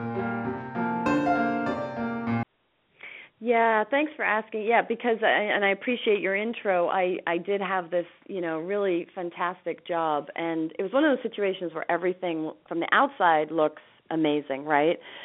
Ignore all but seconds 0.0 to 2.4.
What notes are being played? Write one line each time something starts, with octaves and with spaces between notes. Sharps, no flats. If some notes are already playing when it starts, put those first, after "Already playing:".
Already playing: A#2 A#4
G3 A#3
C3
F3 A#3
D3 C5
F5
A#3
C3 D5
A#3
A#2